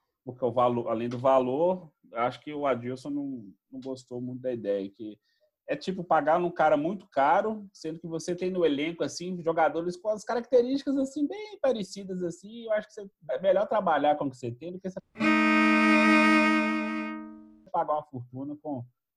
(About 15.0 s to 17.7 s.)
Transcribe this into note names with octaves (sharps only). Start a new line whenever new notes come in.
A3 D#4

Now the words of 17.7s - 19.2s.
pagar uma fortuna com